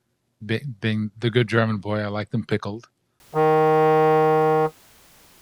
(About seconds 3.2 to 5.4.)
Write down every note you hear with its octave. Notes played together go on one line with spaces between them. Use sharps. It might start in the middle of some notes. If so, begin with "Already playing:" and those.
D#3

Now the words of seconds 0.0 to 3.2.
being the good German boy, I like them pickled.